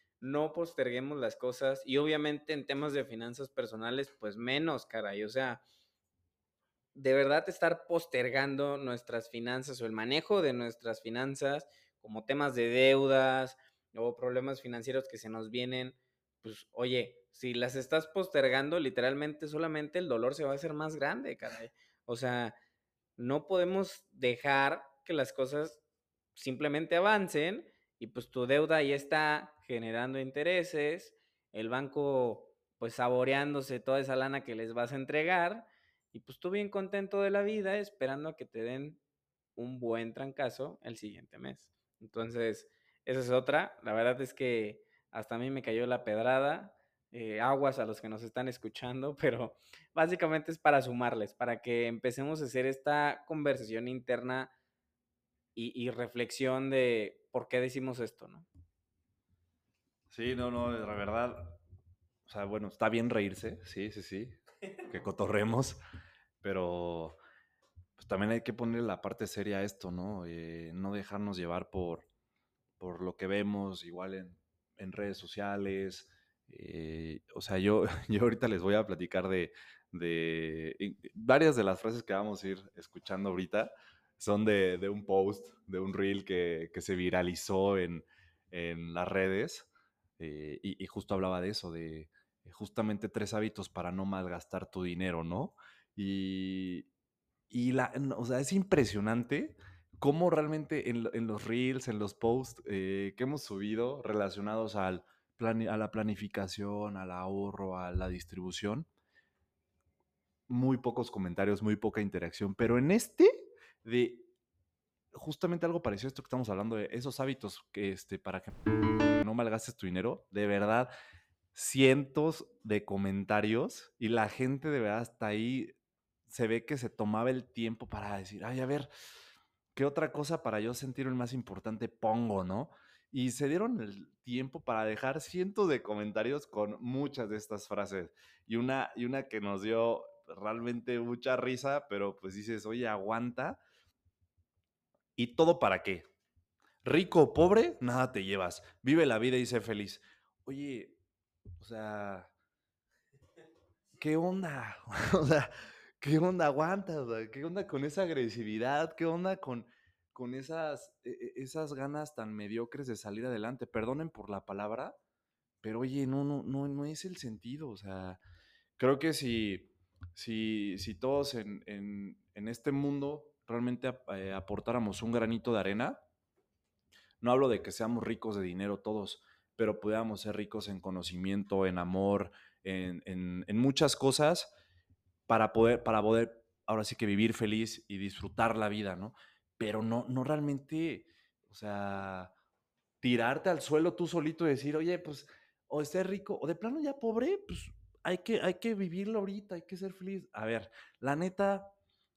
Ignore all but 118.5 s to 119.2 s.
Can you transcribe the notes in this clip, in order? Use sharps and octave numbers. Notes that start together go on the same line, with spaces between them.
A2 D#4
A2
D4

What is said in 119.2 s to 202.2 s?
no malgastes tu dinero, de verdad cientos de comentarios y la gente de verdad hasta ahí se ve que se tomaba el tiempo para decir, ay, a ver, ¿qué otra cosa para yo sentirme más importante pongo, no? Y se dieron el tiempo para dejar cientos de comentarios con muchas de estas frases. Y una, y una que nos dio realmente mucha risa, pero pues dices, oye, aguanta. ¿Y todo para qué? Rico o pobre, nada te llevas. Vive la vida y sé feliz. Oye, o sea, ¿qué onda? o sea, ¿qué onda aguantas? ¿Qué onda con esa agresividad? ¿Qué onda con, con esas, e, e, esas ganas tan mediocres de salir adelante? Perdonen por la palabra, pero oye, no, no, no, no es el sentido. O sea, creo que si, si, si todos en, en, este mundo realmente eh, aportáramos un granito de arena, no hablo de que seamos ricos de dinero todos, pero pudiéramos ser ricos en conocimiento, en amor, en, en, muchas cosas para poder, para poder ahora sí que vivir feliz y disfrutar la vida, ¿no? Pero no, no realmente, o sea, tirarte al suelo tú solito y decir, oye, pues, o esté rico, o de plano ya pobre, pues hay que, hay que vivirlo ahorita, hay que ser feliz. A ver, la neta,